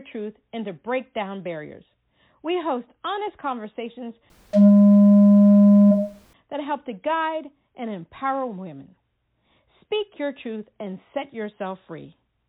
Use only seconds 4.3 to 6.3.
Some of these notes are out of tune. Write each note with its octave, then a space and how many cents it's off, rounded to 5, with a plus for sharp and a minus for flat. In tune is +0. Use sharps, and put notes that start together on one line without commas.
G#3 -35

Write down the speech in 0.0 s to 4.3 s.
truth and to break down barriers. We host honest conversations